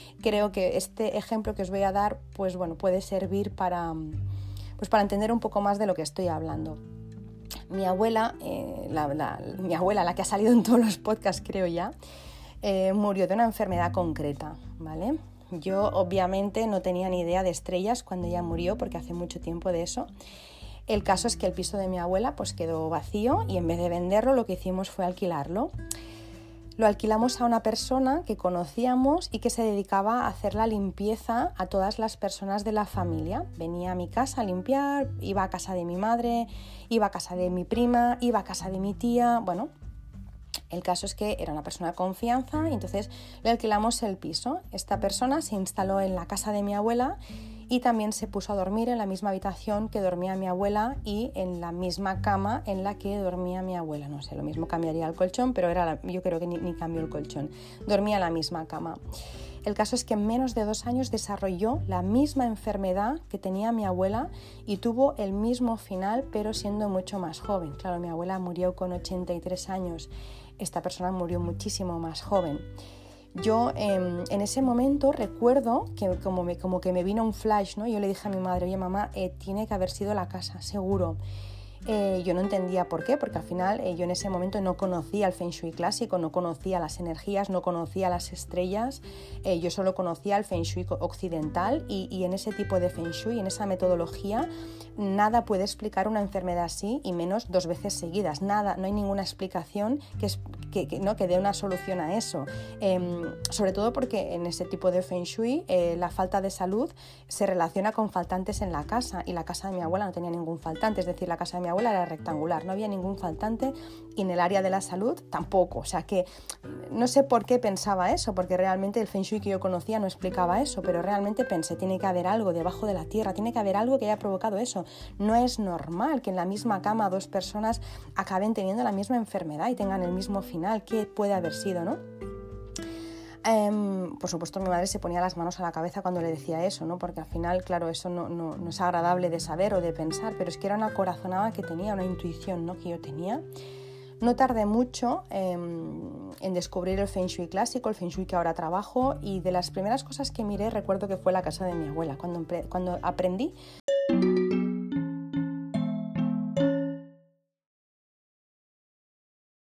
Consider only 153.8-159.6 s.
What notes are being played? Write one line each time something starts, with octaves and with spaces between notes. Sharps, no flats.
C#5
F#3 B3 E4
F#4
F#4
F#3 B3 G#4
E3 C#4
E3 C#4
E3 G#3 B3 E5
E3 G#3 B3
E3 C#4 C#5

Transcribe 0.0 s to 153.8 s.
creo que este ejemplo que os voy a dar, pues bueno, puede servir para, pues para entender un poco más de lo que estoy hablando mi abuela, eh, la, mi abuela, la que ha salido en todos los podcasts creo ya, eh, murió de una enfermedad concreta, ¿vale? Yo obviamente no tenía ni idea de estrellas cuando ella murió porque hace mucho tiempo de eso. El caso es que el piso de mi abuela pues quedó vacío y en vez de venderlo lo que hicimos fue alquilarlo. Lo alquilamos a una persona que conocíamos y que se dedicaba a hacer la limpieza a todas las personas de la familia. Venía a mi casa a limpiar, iba a casa de mi madre, iba a casa de mi prima, iba a casa de mi tía, bueno, el caso es que era una persona de confianza y entonces le alquilamos el piso. Esta persona se instaló en la casa de mi abuela y también se puso a dormir en la misma habitación que dormía mi abuela y en la misma cama en la que dormía mi abuela. No sé, lo mismo cambiaría el colchón, pero era yo creo que ni, ni cambió el colchón. Dormía en la misma cama. El caso es que en menos de dos años desarrolló la misma enfermedad que tenía mi abuela y tuvo el mismo final, pero siendo mucho más joven. Claro, mi abuela murió con 83 años esta persona murió muchísimo más joven. Yo em, en ese momento recuerdo que como, me, como que me vino un flash, ¿no? Yo le dije a mi madre, oye mamá, eh, tiene que haber sido la casa, seguro. Eh, yo no entendía por qué, porque al final eh, yo en ese momento no conocía el Feng Shui clásico, no conocía las energías, no conocía las estrellas, eh, yo solo conocía el Feng Shui occidental y, y, en ese tipo de Feng Shui, en esa metodología, nada puede explicar una enfermedad así y menos dos veces seguidas, nada, no hay ninguna explicación que, que, que ¿no? que dé una solución a eso. Em, sobre todo porque en ese tipo de Feng Shui la falta de salud se relaciona con faltantes en la casa y la casa de mi abuela no tenía ningún faltante, es decir, la casa de mi abuela era rectangular, no había ningún faltante y en el área de la salud tampoco. O sea que no sé por qué pensaba eso, porque realmente el Feng Shui que yo conocía no explicaba eso, pero realmente pensé, tiene que haber algo debajo de la tierra, tiene que haber algo que haya provocado eso. No es normal que en la misma cama dos personas acaben teniendo la misma enfermedad y tengan el mismo final. ¿Qué puede haber sido, no? Em, por supuesto, mi madre se ponía las manos a la cabeza cuando le decía eso, ¿no? porque al final, claro, eso no, es agradable de saber o de pensar, pero es que era una corazonada que tenía, una intuición ¿no? que yo tenía. No tardé mucho em, en descubrir el Feng Shui clásico, el Feng Shui que ahora trabajo, y de las primeras cosas que miré recuerdo que fue la casa de mi abuela, cuando, cuando aprendí